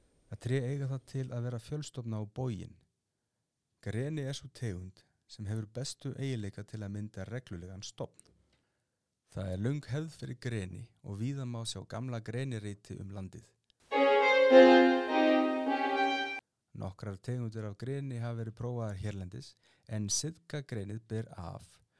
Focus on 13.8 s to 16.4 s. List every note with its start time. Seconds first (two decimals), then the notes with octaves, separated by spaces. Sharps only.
13.92 C#4 G#4 C#5
14.22 C5
14.50 C4 F4 G#4 C5
15.09 C4 D#4 G4 D#5
15.67 C#4 G4
15.96 G5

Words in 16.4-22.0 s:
Nokkrar tegundur af greni hafa verið prófaðar hérlendis en siðka grenið ber af